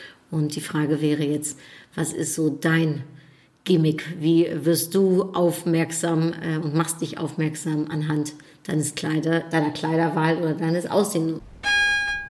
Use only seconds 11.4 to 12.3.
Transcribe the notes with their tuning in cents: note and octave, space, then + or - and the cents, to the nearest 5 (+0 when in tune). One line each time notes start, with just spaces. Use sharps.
G#5 -30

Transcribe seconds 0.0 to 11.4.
Und die Frage wäre jetzt, was ist so dein Gimmick? Wie wirst du aufmerksam äh, und machst dich aufmerksam anhand deines Kleider, deiner Kleiderwahl oder deines Aussehens?